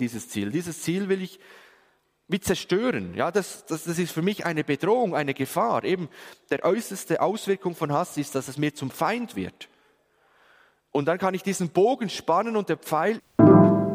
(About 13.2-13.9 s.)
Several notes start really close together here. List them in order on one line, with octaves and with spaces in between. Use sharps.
A2 D#3 G3 F3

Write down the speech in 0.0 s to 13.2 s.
dieses Ziel. Dieses Ziel will ich wie zerstören. Ja, das, das, das ist für mich eine Bedrohung, eine Gefahr. Eben der äußerste Auswirkung von Hass ist, dass es mir zum Feind wird. Und dann kann ich diesen Bogen spannen und der Pfeil